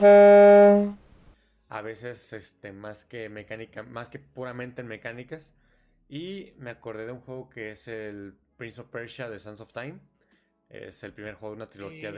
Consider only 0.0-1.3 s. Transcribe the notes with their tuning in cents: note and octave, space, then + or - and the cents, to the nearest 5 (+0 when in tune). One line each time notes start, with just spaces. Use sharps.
G#3 -35